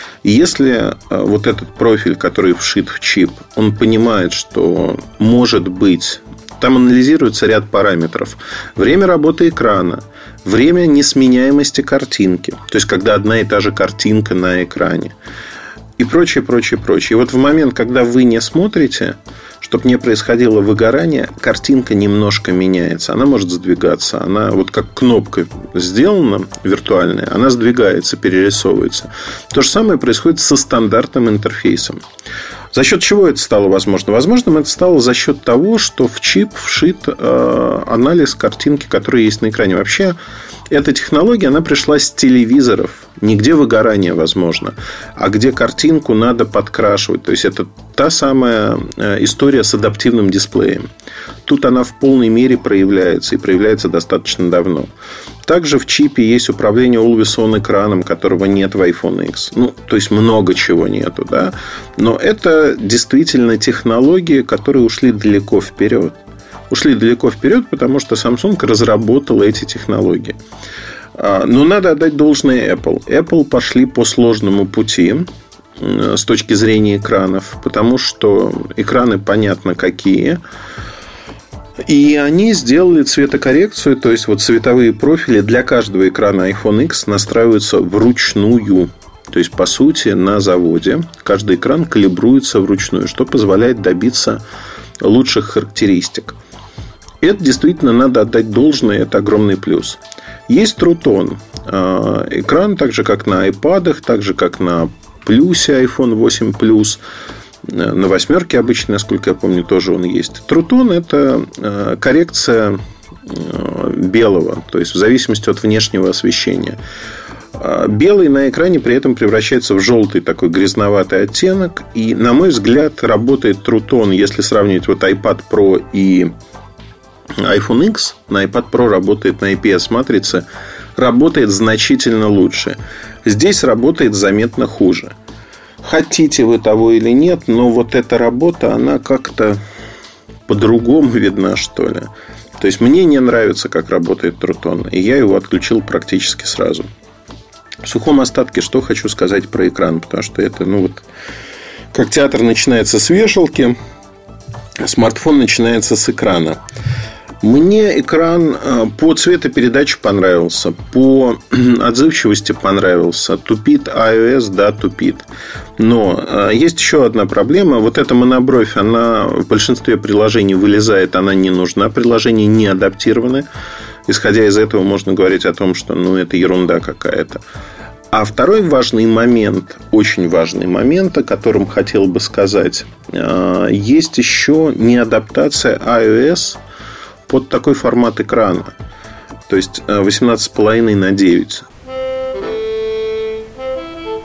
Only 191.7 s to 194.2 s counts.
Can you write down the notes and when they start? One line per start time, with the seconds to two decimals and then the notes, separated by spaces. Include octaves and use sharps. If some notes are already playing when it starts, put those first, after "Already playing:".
191.85 C4
192.34 G3
192.42 C3 E3 A3
193.57 C4
193.76 E4
193.95 E4
194.05 A4